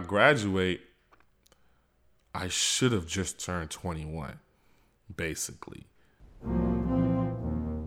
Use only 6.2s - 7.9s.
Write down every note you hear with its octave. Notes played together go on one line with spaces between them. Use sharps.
C2 A2 F3 F#3 A#3
A#2 E3 F3 C4
D#2